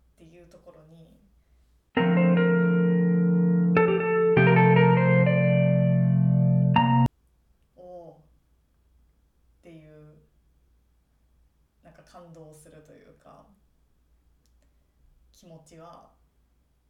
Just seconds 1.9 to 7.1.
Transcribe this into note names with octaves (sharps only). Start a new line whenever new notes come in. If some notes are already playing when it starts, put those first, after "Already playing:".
D3 F3 A3 C4 A#4
C5
A#4
A4
G4
A4
C3 F3 A3 C4 G4
A#4
A4
A#4
C5
D5
C3 D#3 A#3 A#5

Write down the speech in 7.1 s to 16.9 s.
おおっていうなんか感動するというか気持ちは